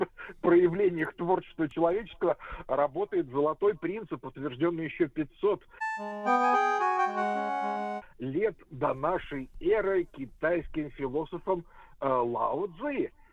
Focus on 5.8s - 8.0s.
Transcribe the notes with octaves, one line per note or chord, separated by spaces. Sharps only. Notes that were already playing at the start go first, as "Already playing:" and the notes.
Already playing: A5
G#3
B3 G5
G#5
G#4 G5
F#4 G#5
G5
G#3
F#5
C#4
G#3